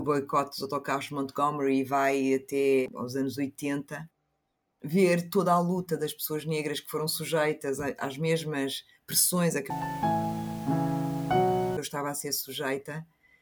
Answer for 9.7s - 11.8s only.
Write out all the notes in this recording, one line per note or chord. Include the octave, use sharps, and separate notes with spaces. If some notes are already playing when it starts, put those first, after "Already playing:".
Already playing: C#3 E3 F#5 A5
A5
A2 E3 G#5
C#3 E3
B2 F#3 F#5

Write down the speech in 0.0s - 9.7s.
o boicote dos autocarros de Montgomery e vai até aos anos 80. Ver toda a luta das pessoas negras que foram sujeitas às mesmas pressões a que